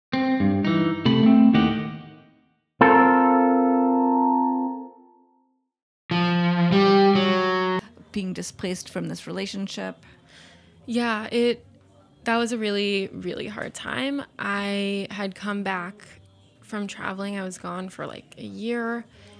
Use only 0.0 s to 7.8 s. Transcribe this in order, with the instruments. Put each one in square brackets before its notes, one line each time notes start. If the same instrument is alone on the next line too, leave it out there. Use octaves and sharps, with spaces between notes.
[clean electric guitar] C4
G2
E3 D#4
C3 A3 B5
A3 C4
D#2 A2 D#3 G4 D#5 F#5
C4 F4 A4 A#4
[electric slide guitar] F3
G3
F#3